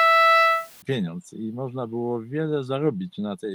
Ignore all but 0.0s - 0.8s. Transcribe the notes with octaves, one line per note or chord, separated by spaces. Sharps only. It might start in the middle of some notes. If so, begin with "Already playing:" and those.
Already playing: E5